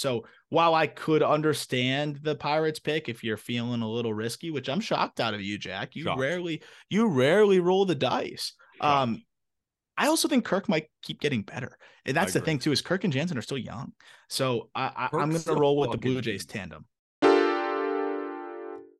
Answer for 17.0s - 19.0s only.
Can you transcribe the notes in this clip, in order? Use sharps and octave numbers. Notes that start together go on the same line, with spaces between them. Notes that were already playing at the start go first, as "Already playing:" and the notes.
D4 F4 G4 A4 A#4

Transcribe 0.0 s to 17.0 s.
So while I could understand the Pirates pick if you're feeling a little risky, which I'm shocked out of you, Jack, you Shocked. rarely you rarely roll the dice. Um, I also think Kirk might keep getting better, and that's the thing too. Is Kirk and Jansen are still young, so I, I, I'm going to roll with the fucking Blue Jays tandem.